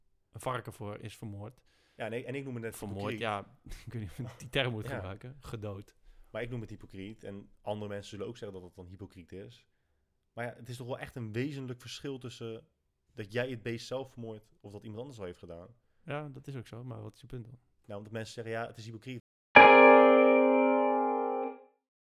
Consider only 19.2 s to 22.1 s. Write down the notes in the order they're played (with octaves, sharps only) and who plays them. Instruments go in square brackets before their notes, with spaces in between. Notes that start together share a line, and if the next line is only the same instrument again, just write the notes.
[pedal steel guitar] C4 G#4 A#4 D5 G#5